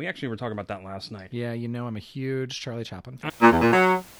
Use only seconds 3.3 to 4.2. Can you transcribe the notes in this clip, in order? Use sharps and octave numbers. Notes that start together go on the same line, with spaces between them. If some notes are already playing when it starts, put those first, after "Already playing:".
A#2
E2
A#2
F#3